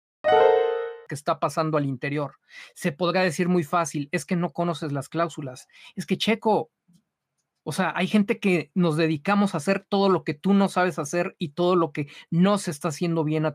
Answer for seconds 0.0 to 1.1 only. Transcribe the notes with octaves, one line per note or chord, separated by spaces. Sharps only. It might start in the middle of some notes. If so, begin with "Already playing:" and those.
A4 A#4 C5 D#5 F#5